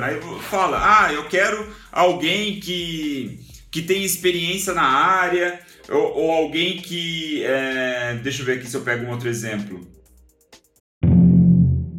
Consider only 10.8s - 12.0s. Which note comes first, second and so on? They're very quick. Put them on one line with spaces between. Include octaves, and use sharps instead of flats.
E2 C3 F3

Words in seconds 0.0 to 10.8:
Aí fala, ah, eu quero alguém que que tem experiência na área, ou, ou alguém que. É, deixa eu ver aqui se eu pego um outro exemplo.